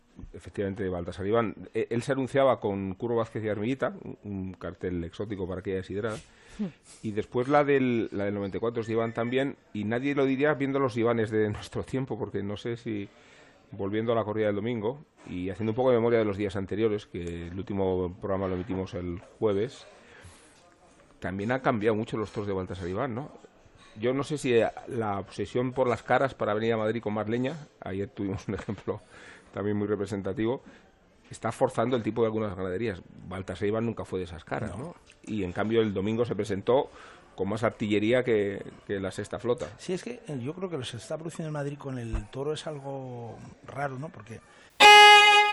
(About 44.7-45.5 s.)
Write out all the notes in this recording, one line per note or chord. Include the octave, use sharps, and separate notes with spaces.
G#4